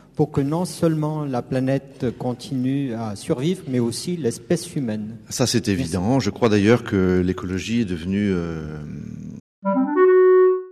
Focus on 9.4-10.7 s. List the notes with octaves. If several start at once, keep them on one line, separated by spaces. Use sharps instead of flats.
G3
C4
D4
F#4
F#4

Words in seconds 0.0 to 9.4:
pour que non seulement la planète continue à survivre, mais aussi l'espèce humaine. Ça, c'est évident. Je crois d'ailleurs que l'écologie est devenue euh,